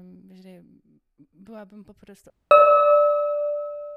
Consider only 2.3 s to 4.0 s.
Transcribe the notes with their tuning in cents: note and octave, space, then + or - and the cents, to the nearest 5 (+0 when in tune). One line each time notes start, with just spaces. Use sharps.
D5 +0 E6 -35